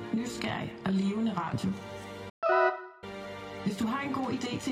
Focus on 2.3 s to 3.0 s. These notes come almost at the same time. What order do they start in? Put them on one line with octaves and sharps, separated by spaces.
E5 D#5 F#4 B5